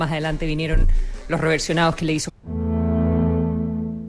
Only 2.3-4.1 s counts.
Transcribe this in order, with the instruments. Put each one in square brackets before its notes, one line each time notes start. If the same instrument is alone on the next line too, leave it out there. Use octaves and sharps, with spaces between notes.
[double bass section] E2 A3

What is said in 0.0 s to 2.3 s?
más adelante vinieron los reversionados que le hizo